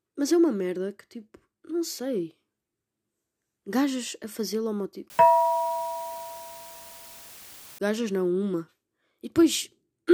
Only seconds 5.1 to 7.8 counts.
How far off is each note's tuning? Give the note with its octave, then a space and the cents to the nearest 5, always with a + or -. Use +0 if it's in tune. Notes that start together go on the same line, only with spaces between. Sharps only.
E5 +20 A#5 +45